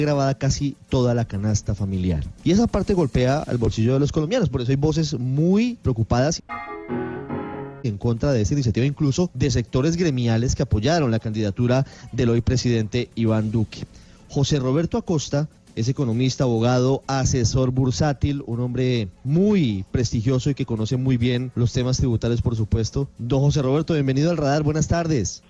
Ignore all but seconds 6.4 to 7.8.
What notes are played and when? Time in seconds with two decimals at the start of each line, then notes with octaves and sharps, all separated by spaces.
6.49 F5 G#5 D6 D#6 A#6 C7
6.66 E4 G#4
6.88 E2 B2 E3 F#3
7.13 C#3
7.29 F1 F#2 D#3 C4 G#4 G#5
7.53 C#3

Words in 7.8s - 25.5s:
y en contra de esta iniciativa, incluso de sectores gremiales que apoyaron la candidatura del hoy presidente Iván Duque. José Roberto Acosta es economista, abogado, asesor bursátil, un hombre muy prestigioso y que conoce muy bien los temas tributarios, por supuesto. Don José Roberto, bienvenido al radar, buenas tardes.